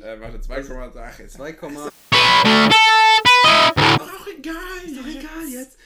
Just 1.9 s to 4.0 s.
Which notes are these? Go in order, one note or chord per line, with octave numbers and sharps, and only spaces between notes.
B4 C#5
A3 D4
A4
B4
E4 D#5
D2 A2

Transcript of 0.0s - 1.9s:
Äh, warte, 2,8. Ach, jetzt. 2, Ist doch